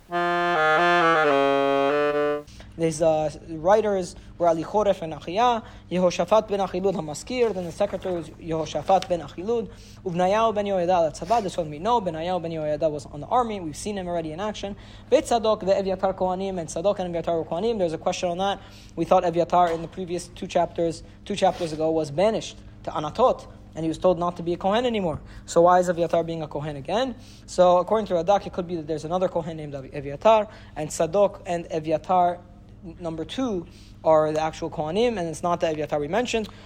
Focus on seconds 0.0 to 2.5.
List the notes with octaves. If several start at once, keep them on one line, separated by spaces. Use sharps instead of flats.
F3
D#3
F3
E3
D#3
D3
C#3
D3
D3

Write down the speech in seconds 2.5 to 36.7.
his uh, writers were Ali Choref and Achiyah, Yehoshaphat ben Achilud Hamaskir, then the secretary was Yehoshaphat ben Achilud, Uvnayahu ben Yoyada al this one we know, Benayahu ben Yoyada was on the army, we've seen him already in action. Beit Sadok, the Evyatar Kohanim, and Sadok and Evyatar Kohanim, there's a question on that. We thought Evyatar in the previous two chapters, two chapters ago, was banished to Anatot, and he was told not to be a Kohen anymore. So why is Evyatar being a Kohen again? So according to Radak, it could be that there's another Kohen named Evyatar, and Sadok and Evyatar number two are the actual Kohanim, and it's not the Evyatar we mentioned,